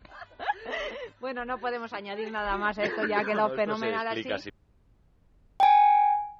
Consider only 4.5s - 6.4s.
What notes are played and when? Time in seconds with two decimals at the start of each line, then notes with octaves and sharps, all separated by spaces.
5.60 G5 G#5